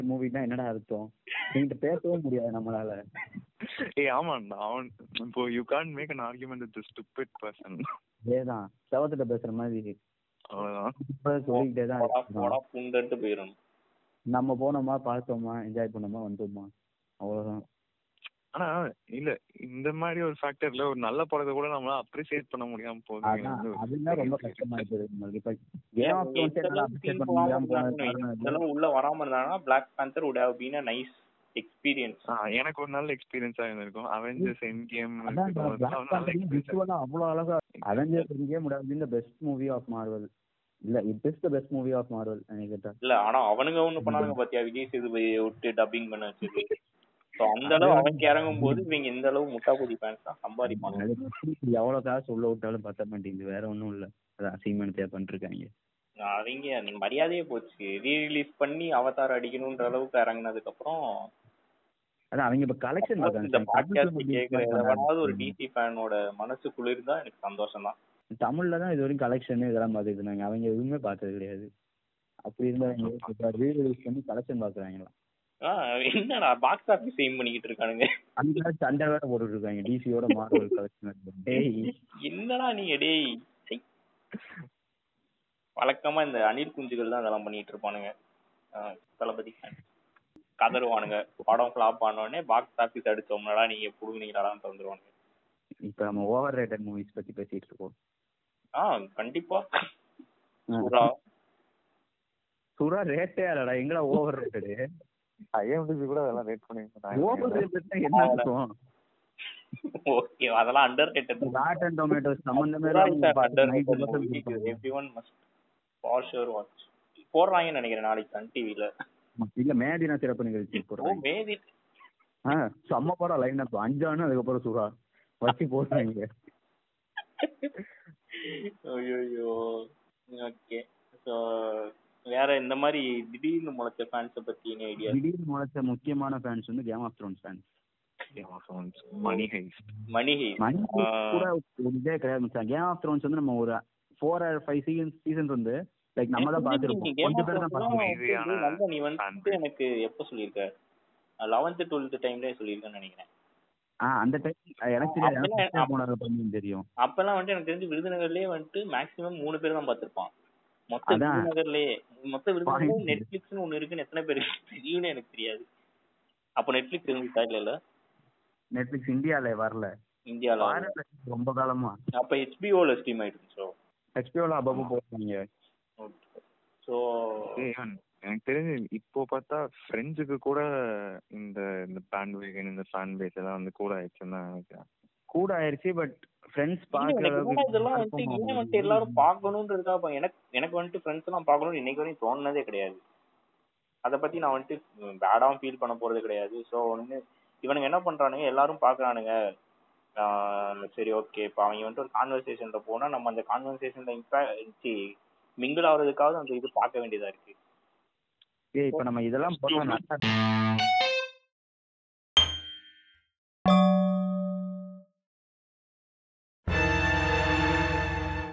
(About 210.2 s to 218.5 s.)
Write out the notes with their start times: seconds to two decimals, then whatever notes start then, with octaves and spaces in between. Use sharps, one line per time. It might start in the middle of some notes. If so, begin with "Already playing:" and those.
210.23 A2
210.80 F#5
211.01 C5
212.37 G7
213.66 F#3 D5 D#6
216.68 C2 F2 D#3 E3 A5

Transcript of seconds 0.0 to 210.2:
மூவினா என்னடா அர்த்தம்? நீங்க பேசவே முடியாது நம்மளால. ஏய் ஆமாண்டா அவன் இப்போ you can't make an argument with stupid person அதேதான் செவத்திட்ட பேசுற மாதிரி. அவ்வளவுதான். இப்ப சொல்லிக்கிட்டே தான் போடா புண்டுன்ட்டு போயிடணும் நம்ம போனோமா பார்த்தோமா என்ஜாய் பண்ணோமா வந்துட்டோமா? அவ்வளவுதான். ஆனா இல்ல இந்த மாதிரி ஒரு ஃபேக்டர்ல ஒரு நல்ல படத்தை கூட நம்மளால அப்ரிசியேட் பண்ண முடியாம போகுது. அதுதான் ரொம்ப கஷ்டமா. இருக்குது கேம் உள்ள வராம இருந்தாங்கன்னா Black Panther would have been a nice experience. ஆ, எனக்கு ஒரு நல்ல எக்ஸ்பீரியன்ஸா இருந்திருக்கும். அவெஞ்சர்ஸ் என் கேம் அவ்வளவு அழகா அவெஞ்சர்ஸ் முடியாது இந்த பெஸ்ட் மூவி ஆஃப் மார்வல் இல்ல it is the best movie of Marvel எனக்கு இல்ல ஆனா அவனுங்க ஒண்ணு பண்ணாங்க பாத்தியா? விஜய் சேதுபதியை விட்டு டப்பிங் பண்ண வச்சது சோ அந்த அளவு அவனுக்கு இறங்கும் போது இவங்க இந்த அளவு முட்டாக்குடி ஃபேன்ஸ் தான் சம்பாதிப்பாங்க எவ்வளவு காசு உள்ள விட்டாலும் பத்த மாட்டேங்குது. வேற ஒண்ணும் இல்ல. அது அசைன்மெண்ட் பண்ணிட்டு இருக்காங்க அவங்க மரியாதையே போச்சு. ரீ ரிலீஸ் பண்ணி அவதார் அடிக்கணும்ன்ற அளவுக்கு இறங்குனதுக்கு அப்புறம் அதான் அவங்க இப்ப கலெக்ஷன் இந்த பாட்காஸ்ட் கேக்குற எவனாவது ஒரு டிசி ஃபேனோட மனசு குளிர்ந்தா எனக்கு சந்தோஷம் தான் தமிழ்ல தான் இது வரைக்கும் கலெக்ஷன் இதெல்லாம் பார்த்துட்டு இருந்தாங்க. அவங்க எதுவுமே பார்த்தது கிடையாது. அப்படி இருந்தா ரீ ரிலீஸ் பண்ணி கலெக்ஷன் பாக்குறாங்களாம் என்னடா பாக்ஸ் ஆபீஸ் எய்ம் பண்ணிக்கிட்டு இருக்கானுங்க. அந்த சண்டை வேற போட்டுட்டு இருக்காங்க. டிசியோட மார்வல் கலெக்ஷன் டேய். என்னடா நீங்க டேய். வழக்கமா இந்த அணில் குஞ்சுகள் தான் அதெல்லாம் பண்ணிட்டு இருப்பானுங்க. தளபதி. கதருவானுங்க படம் ஃபிளாப் ஆனோடனே பாக்ஸ் ஆபீஸ் அடிச்சோம்னடா நீங்க புடுங்கினீங்களான்னு தந்துருவானுங்க இப்ப நம்ம ஓவர் ரேட்டட் மூவிஸ் பத்தி பேசிட்டு இருக்கோம். ஆ கண்டிப்பா. சுறா. சுறா ரேட்டே இல்லடா எங்கடா ஓவர் ரேட்டடு ஐஎம்டிபி கூட அதெல்லாம் ரேட் பண்ணி ஓவர் ரேட்டட் என்ன அர்த்தம் ஓகே அதெல்லாம் அண்டர் ரேட்டட் ராட்டன் டொமேட்டோஸ் சம்பந்தமே underrated everyone must for sure watch போடுறாங்கன்னு நினைக்கிறேன் நாளைக்கு சன் டிவில இல்ல மேதினா சிறப்பு நிகழ்ச்சி போடுறாங்க மேதி. ஆ செம்ம படம் லைன் அப் அஞ்சானு அதுக்கப்புறம் சுறா. வச்சு போடுறாங்க. ஐயோ ஓகே ஸோ வேற இந்த மாதிரி திடீர்னு முளைச்ச ஃபேன்ஸ பத்தி என்ன ஐடியா திடீர்னு முளைச்ச முக்கியமான ஃபேன்ஸ் வந்து Game of Thrones fans Money Heist Money Heist Money கூட ஒரு இதே கிடையாது மச்சான் கேம் ஆஃப் த்ரோன்ஸ் வந்து நம்ம ஒரு four or five seasons seasons வந்து லைக் நம்ம தான் கொஞ்சம் பேர் தான் நீ வந்து எனக்கு எப்ப சொல்லிருக்க லெவன்த் டுவெல்த் டைம்ல சொல்லிருக்கேன்னு நினைக்கிறேன் ஆ அந்த டைம் எனக்கு தெரியாது. தெரியும். அப்பெல்லாம் வந்துட்டு எனக்கு தெரிஞ்சு விருதுநகர்லயே வந்துட்டு மேக்ஸிமம் மூணு பேர் தான் பாத்திருப்பான் மொத்த விருதுநகர்லயே மொத்த விருதுநகர் நெட்ஃபிளிக்ஸ்னு ஒண்ணு இருக்குன்னு எத்தனை பேர் தெரியும்னு எனக்கு தெரியாது. அப்ப நெட்ஃபிளிக்ஸ் இருந்துச்சா இல்ல நெட்ஃபிளிக்ஸ் இந்தியால வரல. இந்தியால ரொம்ப காலமா. அப்ப ஹெச்பிஓல ஸ்ட்ரீம் ஆயிட்டு இருந்துச்சோ ஹெச்பிஓல அப்பப்போ போடுறீங்க சோ எனக்கு தெரிஞ்சு இப்போ பார்த்தா ஃப்ரெண்ட்ஸுக்கு கூட இந்த இந்த பேண்ட் வேகன் இந்த ஃபேன் பேஸ் எல்லாம் வந்து கூட ஆயிடுச்சுன்னு தான் நினைக்கிறேன். கூட ஆயிருச்சு பட் ஃப்ரெண்ட்ஸ் பாக்குற இதெல்லாம் வந்துட்டு ஏன் வந்துட்டு எல்லாரும் பார்க்கணுன்றதுக்காக எனக்கு எனக்கு வந்துட்டு ஃப்ரெண்ட்ஸ் எல்லாம் பார்க்கணும்னு இன்னைக்கு வரையும் தோணுனதே கிடையாது. அதை பத்தி நான் வந்துட்டு பேடாவும் ஃபீல் பண்ண போறது கிடையாது. ஸோ ஒன்று இவனுங்க என்ன பண்றானுங்க? எல்லாரும் பாக்குறானுங்க சரி ஓகே இப்போ அவங்க வந்துட்டு ஒரு கான்வர்சேஷன்ல போனா நம்ம அந்த கான்வர்சேஷன்ல இம்பாக்ட் மிங்கிள் ஆகுறதுக்காவது அந்த இது பார்க்க வேண்டியதா இருக்கு. இப்ப நம்ம இதெல்லாம்